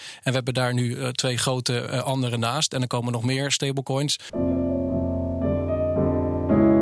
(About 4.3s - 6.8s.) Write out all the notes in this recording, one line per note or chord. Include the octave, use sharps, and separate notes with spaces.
F2 C3 F3 A#3 D5
D5
C#5
F2 C3 F3 A#3
F2 D3 G3 D5
D#5
F2 D3 G3
C#2 B2 G#3 C#4 E4